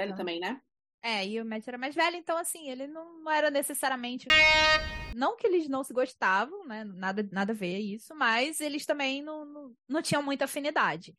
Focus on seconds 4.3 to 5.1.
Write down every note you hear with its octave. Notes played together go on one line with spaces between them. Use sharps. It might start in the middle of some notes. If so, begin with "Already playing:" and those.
Already playing: D#4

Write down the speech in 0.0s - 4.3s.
velho também, né? É, e o Matt era mais velho, então assim, ele não, não era necessariamente.